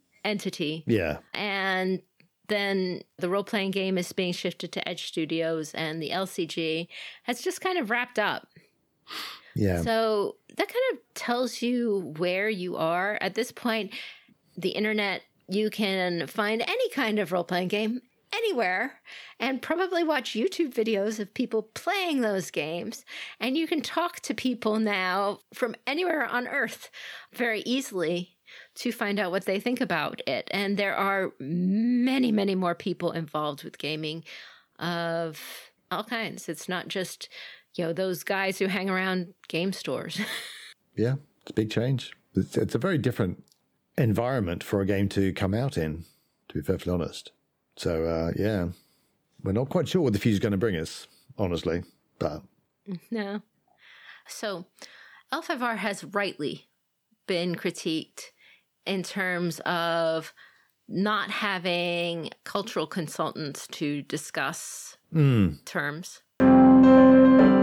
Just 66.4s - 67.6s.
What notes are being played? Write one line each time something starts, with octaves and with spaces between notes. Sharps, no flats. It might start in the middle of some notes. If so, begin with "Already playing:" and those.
Already playing: F2 C3 G3 C4 D5
C5
D5
C5
C5
D3 G3 C4 D5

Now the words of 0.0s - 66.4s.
entity. Yeah. And then the role playing game is being shifted to Edge Studios, and the LCG has just kind of wrapped up. Yeah. So that kind of tells you where you are. At this point, the internet, you can find any kind of role playing game anywhere and probably watch YouTube videos of people playing those games. And you can talk to people now from anywhere on earth very easily to find out what they think about it. And there are many, many more people involved with gaming of all kinds. It's not just, you know, those guys who hang around game stores. yeah, it's a big change. It's, it's a very different environment for a game to come out in, to be perfectly honest. So uh, yeah, we're not quite sure what the future is going to bring us, honestly. But no. So L5R has rightly been critiqued in terms of not having cultural consultants to discuss mm. terms,